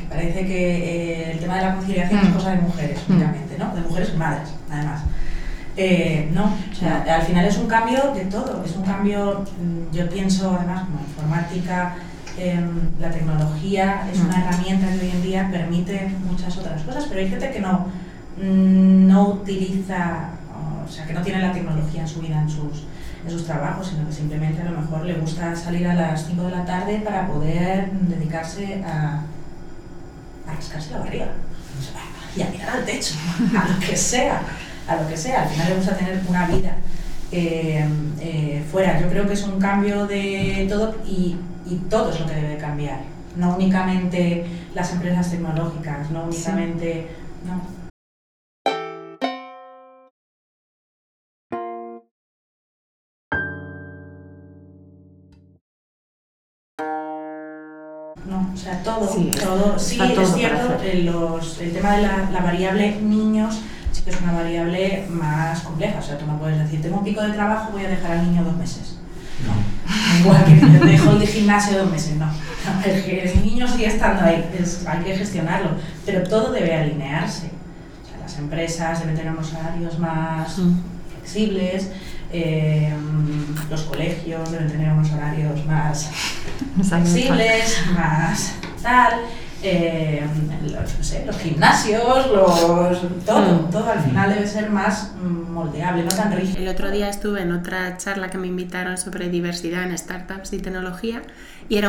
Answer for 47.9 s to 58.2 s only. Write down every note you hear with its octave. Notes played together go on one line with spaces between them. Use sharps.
E3 G4 A4 G5
C4 F#5
A#3 F4
F#2 D3 G6
D#3